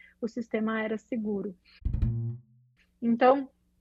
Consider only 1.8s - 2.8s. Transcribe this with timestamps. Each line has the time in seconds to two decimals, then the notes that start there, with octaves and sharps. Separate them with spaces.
1.85 C3
1.94 C#3
2.02 A#2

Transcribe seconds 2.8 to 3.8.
Então,